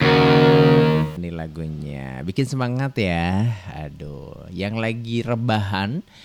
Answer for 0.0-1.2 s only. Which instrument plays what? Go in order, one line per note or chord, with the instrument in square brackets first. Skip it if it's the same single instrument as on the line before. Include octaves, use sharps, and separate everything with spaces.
[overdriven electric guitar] D#2 [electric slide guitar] C#3 F#4 [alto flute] A#4